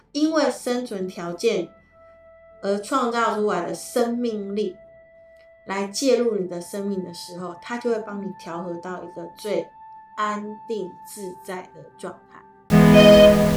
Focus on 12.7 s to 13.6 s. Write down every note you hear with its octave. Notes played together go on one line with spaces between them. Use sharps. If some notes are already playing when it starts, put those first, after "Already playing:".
Already playing: E3 G#3 B3
D#5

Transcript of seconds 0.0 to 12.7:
因为生存条件而创造出来的生命力，来介入你的生命的时候，它就会帮你调和到一个最安定自在的状态。